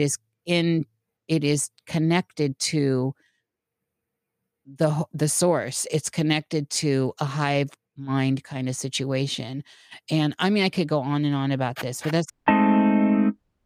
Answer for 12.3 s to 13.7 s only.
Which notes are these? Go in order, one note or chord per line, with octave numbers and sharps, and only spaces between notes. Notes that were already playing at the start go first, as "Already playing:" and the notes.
G#3 A3 C4 D#4 D#5 A5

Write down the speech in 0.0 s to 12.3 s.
is in it is connected to the the source it's connected to a hive mind kind of situation. And I mean, I could go on and on about this, but that's